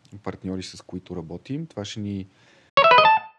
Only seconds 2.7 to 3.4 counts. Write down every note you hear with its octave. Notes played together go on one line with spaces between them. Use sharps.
C#5
E5
B4
D#5
A5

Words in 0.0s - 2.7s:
партньори, с които работим. Това ще ни